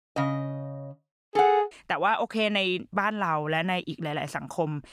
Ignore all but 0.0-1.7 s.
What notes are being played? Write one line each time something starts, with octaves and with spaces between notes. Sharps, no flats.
C#3 D#5
G#4 A4 F#5